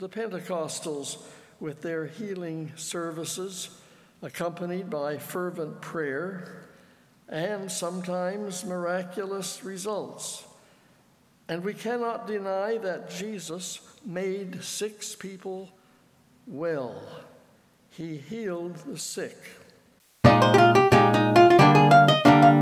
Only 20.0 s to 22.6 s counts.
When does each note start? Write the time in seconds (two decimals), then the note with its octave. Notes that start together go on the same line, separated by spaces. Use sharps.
20.25 A#2 G#3 D#4 D5
20.42 C5
20.54 G4
20.58 F4
20.75 G4
20.92 A#2 G#3 D#4 G4
21.14 D#4
21.36 F4
21.50 F4
21.59 D3 G3 A#3 D4 G4
21.75 G#4
21.91 F5
22.08 D#5
22.25 D3 G3 A#3 D4 F5
22.42 F5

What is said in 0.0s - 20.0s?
the Pentecostals with their healing services, accompanied by fervent prayer and sometimes miraculous results. And we cannot deny that Jesus made six people well. He healed the sick.